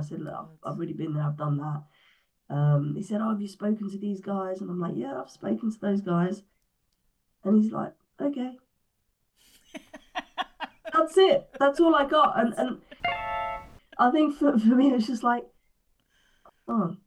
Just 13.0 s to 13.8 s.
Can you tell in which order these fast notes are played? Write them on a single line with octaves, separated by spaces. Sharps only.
F5 C#5 A5 E5